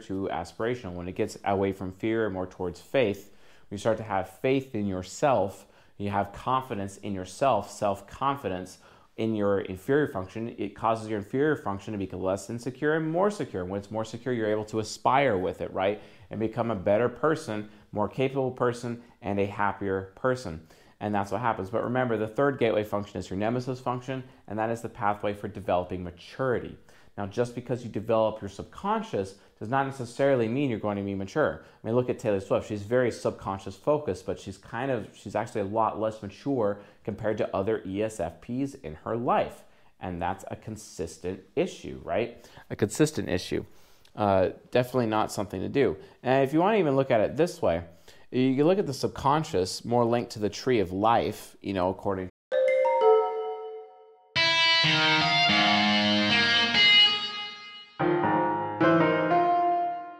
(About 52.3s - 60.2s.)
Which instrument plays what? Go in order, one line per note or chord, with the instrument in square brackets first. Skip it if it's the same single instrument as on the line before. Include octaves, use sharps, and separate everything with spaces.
[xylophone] C5 D5
C7
A#5
A4 F#5
[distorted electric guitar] E4
D#3
F5
G#2
A#3
G#4
[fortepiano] D#3 F3
G#2
E3 C5
D#4 A#4
F4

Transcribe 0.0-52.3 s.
to aspirational. When it gets away from fear and more towards faith, you start to have faith in yourself. You have confidence in yourself, self confidence in your inferior function. It causes your inferior function to become less insecure and more secure. When it's more secure, you're able to aspire with it, right? And become a better person, more capable person, and a happier person and that's what happens. But remember, the third gateway function is your nemesis function, and that is the pathway for developing maturity. Now, just because you develop your subconscious does not necessarily mean you're going to be mature. I mean, look at Taylor Swift. She's very subconscious focused, but she's kind of, she's actually a lot less mature compared to other ESFPs in her life. And that's a consistent issue, right? A consistent issue. Uh, definitely not something to do. And if you want to even look at it this way, you look at the subconscious more linked to the tree of life, you know, according